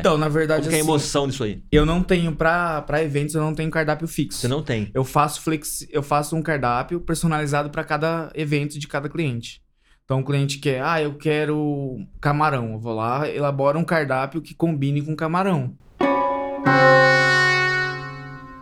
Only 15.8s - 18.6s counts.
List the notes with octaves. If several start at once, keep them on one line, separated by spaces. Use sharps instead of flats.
C#4 F#4 D5 B5
C#3 C4 F#4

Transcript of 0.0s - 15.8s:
Então, na verdade, Como que é a assim, emoção disso aí? eu não tenho, pra, pra eventos, eu não tenho cardápio fixo. Você não tem. Eu faço flexi... eu faço um cardápio personalizado para cada evento de cada cliente. Então o cliente quer, ah, eu quero camarão. Eu vou lá, elaboro um cardápio que combine com camarão.